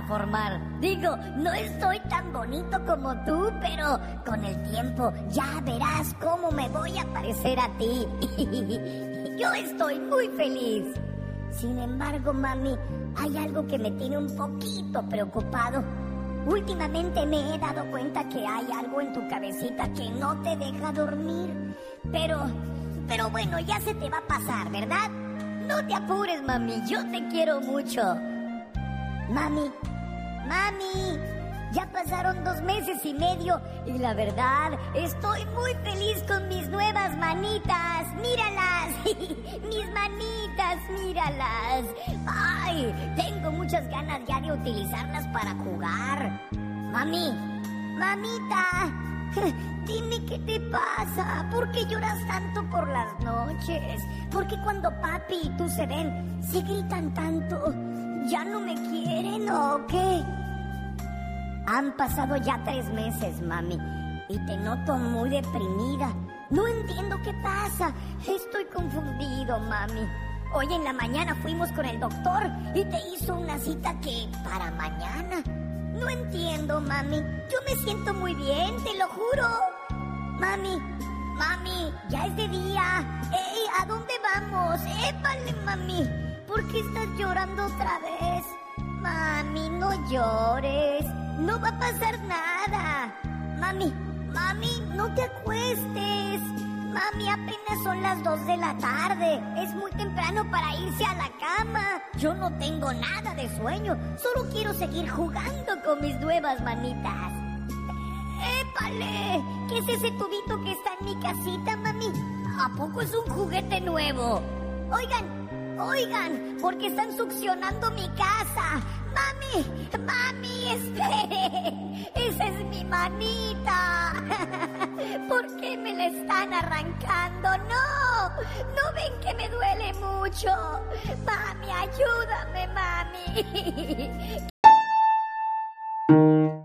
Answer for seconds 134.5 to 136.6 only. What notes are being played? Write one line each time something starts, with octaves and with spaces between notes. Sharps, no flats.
A5
D#3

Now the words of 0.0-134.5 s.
a formar. Digo, no estoy tan bonito como tú, pero con el tiempo ya verás cómo me voy a parecer a ti. Yo estoy muy feliz. Sin embargo, mami, hay algo que me tiene un poquito preocupado. Últimamente me he dado cuenta que hay algo en tu cabecita que no te deja dormir. Pero, pero bueno, ya se te va a pasar, ¿verdad? No te apures, mami, yo te quiero mucho. Mami, mami, ya pasaron dos meses y medio y la verdad, estoy muy feliz con mis nuevas manitas. Míralas, mis manitas, míralas. Ay, tengo muchas ganas ya de utilizarlas para jugar. Mami, mamita, dime qué te pasa. ¿Por qué lloras tanto por las noches? ¿Por qué cuando papi y tú se ven, se gritan tanto? ¿Ya no me quieren o qué? Han pasado ya tres meses, mami, y te noto muy deprimida. No entiendo qué pasa. Estoy confundido, mami. Hoy en la mañana fuimos con el doctor y te hizo una cita que para mañana. No entiendo, mami. Yo me siento muy bien, te lo juro. Mami, mami, ya es de día. ¡Ey, ¿a dónde vamos? ¡Épale, mami! ¿Por qué estás llorando otra vez? Mami, no llores. No va a pasar nada. Mami, mami, no te acuestes. Mami, apenas son las dos de la tarde. Es muy temprano para irse a la cama. Yo no tengo nada de sueño. Solo quiero seguir jugando con mis nuevas manitas. ¡Épale! ¿Qué es ese tubito que está en mi casita, mami? ¿A poco es un juguete nuevo? Oigan, oigan, porque están succionando mi casa. Mami, mami, espere. Esa es mi manita. ¿Por qué me la están arrancando? No, no ven que me duele mucho. Mami, ayúdame, mami.